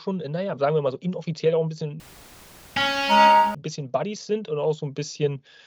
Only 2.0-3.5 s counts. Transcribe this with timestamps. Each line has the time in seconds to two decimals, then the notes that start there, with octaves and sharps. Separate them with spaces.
2.77 C#4
3.09 G#3 A#5